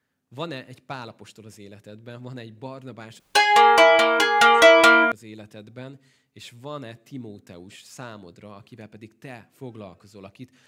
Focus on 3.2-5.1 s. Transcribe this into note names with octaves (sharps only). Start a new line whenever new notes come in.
G#4 G#5
A#3
E4
A#3
G#4
A#3
E4
A#3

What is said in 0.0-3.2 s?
Van-e egy Pálapostól az életedben, van-e egy Barnabás